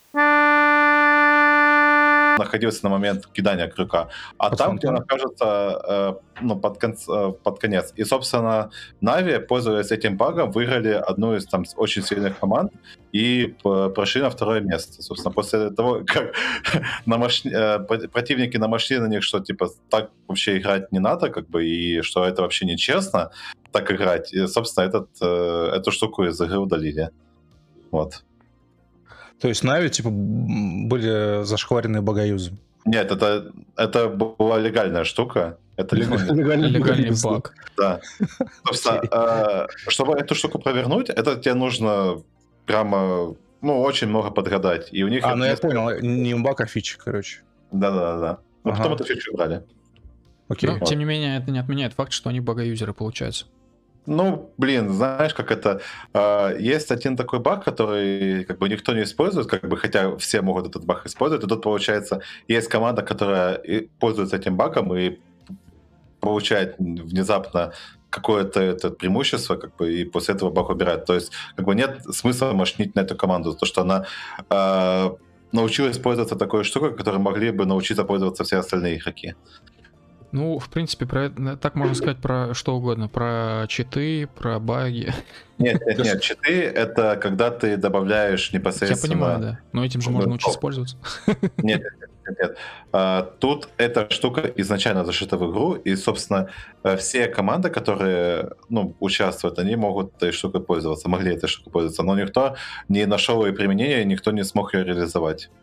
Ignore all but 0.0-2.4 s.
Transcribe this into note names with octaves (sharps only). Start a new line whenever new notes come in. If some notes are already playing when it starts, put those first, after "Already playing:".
D4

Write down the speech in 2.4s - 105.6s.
находился на момент кидания крюка, а под там, где он окажется э, ну, под, кон- э, под конец. И, собственно, Нави, пользуясь этим багом, выиграли одну из там очень сильных команд и прошли на второе место. Собственно, после того, как на маш... Э, противники намашли на них, что типа так вообще играть не надо, как бы, и что это вообще нечестно, так играть. И, собственно, этот, э, эту штуку из игры удалили. Вот. То есть Нави, типа, были зашкваренные богоюзы? Нет, это, это была легальная штука. Это легальный, легальный баг. Да. Собственно, э, чтобы эту штуку провернуть, это тебе нужно прямо, ну, очень много подгадать. И у них... А, ну я понял, не баг, а фичи, короче. Да-да-да. Ну, потом эту фичу брали. Окей. Но, тем не менее, это не отменяет факт, что они богоюзеры получаются. Ну, блин, знаешь, как это... Э, есть один такой баг, который как бы никто не использует, как бы, хотя все могут этот баг использовать, и тут, получается, есть команда, которая пользуется этим багом и получает внезапно какое-то это преимущество, как бы, и после этого баг убирает. То есть, как бы нет смысла мошнить на эту команду, то что она э, научилась пользоваться такой штукой, которой могли бы научиться пользоваться все остальные игроки. Ну, в принципе, про, так можно сказать про что угодно. Про читы, про баги. Нет, нет, нет, читы— это когда ты добавляешь непосредственно... Я понимаю, да. Но этим же можно учиться пользоваться. Нет, нет, нет. А, тут эта штука изначально зашита в игру, и, собственно, э, все команды, которые ну, участвуют, они могут этой штукой пользоваться, могли этой штукой пользоваться, но никто не нашел ее применения, никто не смог ее реализовать.